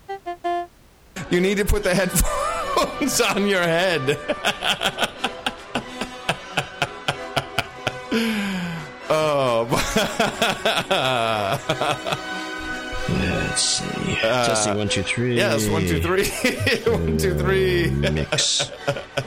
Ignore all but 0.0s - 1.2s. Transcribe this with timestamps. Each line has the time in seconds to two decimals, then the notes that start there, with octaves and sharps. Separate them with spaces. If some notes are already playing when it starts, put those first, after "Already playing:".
0.09 G4
0.26 F4
0.44 F4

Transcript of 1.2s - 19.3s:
you need to put the headphones on your head. oh. Let's see. Uh, Testing one two three. Yes, one, two, three. one, two, three. Mix.